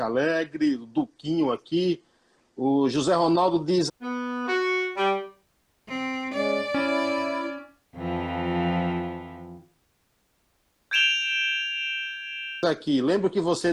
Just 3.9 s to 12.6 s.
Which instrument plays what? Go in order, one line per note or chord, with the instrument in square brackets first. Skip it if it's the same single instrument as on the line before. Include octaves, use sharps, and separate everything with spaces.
[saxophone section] B3
F#4
G3
[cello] C4
[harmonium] G#3 C#4 [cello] D5
[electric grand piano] C#4 [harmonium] E4
[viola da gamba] F2 E3 F3
[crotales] G6 G#6 D7 E7 F7 G7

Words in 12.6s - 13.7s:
aqui: lembro que você